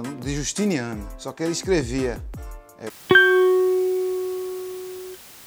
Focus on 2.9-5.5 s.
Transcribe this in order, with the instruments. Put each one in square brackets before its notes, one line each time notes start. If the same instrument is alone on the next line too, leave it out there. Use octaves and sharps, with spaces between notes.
[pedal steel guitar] F#4 G6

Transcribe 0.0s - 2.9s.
o nome? de Justiniano. Só que ele escrevia é,